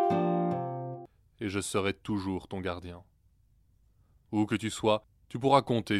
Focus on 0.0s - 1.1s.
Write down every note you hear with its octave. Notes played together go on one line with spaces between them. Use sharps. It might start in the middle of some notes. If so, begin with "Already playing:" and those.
Already playing: F4 G4
F3 A#3 D4
C3